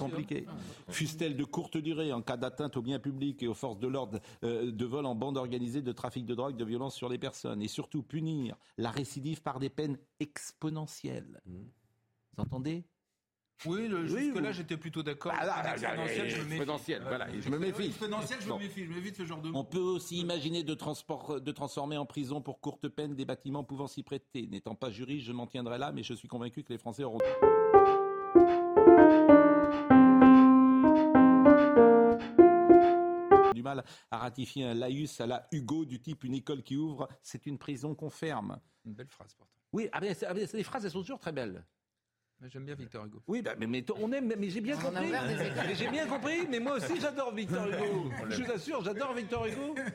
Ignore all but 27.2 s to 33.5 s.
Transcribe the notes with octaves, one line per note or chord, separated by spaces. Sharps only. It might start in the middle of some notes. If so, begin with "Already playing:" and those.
Already playing: C5
A4
G4
F4
A4
F4
D#4
D4
C4
C4
D#4
C4
D4
A#3
F4
F4
G4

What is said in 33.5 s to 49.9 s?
du mal à ratifier un laïus à la Hugo du type une école qui ouvre, c'est une prison qu'on ferme. Une belle phrase, pourtant. Oui, ah, mais ah, mais les phrases, elles sont toujours très belles. J'aime bien Victor Hugo. Oui, bah, mais, mais on aime, mais j'ai bien On a compris. J'ai bien compris, mais moi aussi j'adore Victor Hugo. Je vous assure, j'adore Victor Hugo.